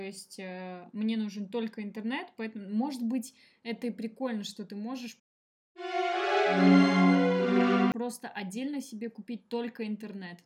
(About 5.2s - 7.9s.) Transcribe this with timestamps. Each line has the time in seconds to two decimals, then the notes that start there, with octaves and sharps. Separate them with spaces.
5.75 F4 F#4 F5 F#5
6.07 G4 G#4 D5 E5 F#5 G#5
6.45 F#3 C#4 F5 C6 C7
7.02 B4
7.34 G3 B3 F#4 G4 F5